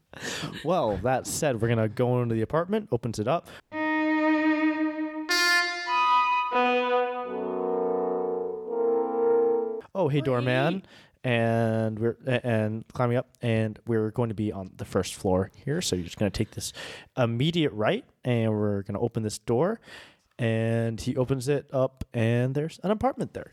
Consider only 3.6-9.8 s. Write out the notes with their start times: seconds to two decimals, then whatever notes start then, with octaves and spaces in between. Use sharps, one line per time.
3.74 D#4
5.30 F4
5.87 B5 D#6
6.53 B3
7.27 F#2 B3 F#4 A4 A#4
8.68 A#3 C4 E4 A4 A#4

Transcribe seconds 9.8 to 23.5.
Oh, hey, doorman, and we're and climbing up, and we're going to be on the first floor here. So you're just gonna take this immediate right, and we're gonna open this door, and he opens it up, and there's an apartment there.